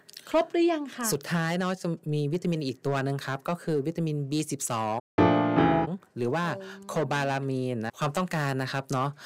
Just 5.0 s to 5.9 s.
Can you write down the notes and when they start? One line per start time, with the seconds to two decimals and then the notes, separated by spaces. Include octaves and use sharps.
5.18 A#2 F3 A3 D4
5.56 D2 C#3 E3